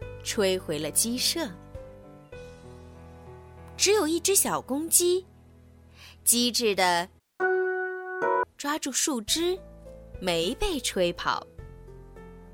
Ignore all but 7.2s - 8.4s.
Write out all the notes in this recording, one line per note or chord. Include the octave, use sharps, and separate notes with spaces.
F#4 F#5
E4 A#4 B4 C#5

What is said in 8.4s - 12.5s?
抓住树枝，没被吹跑。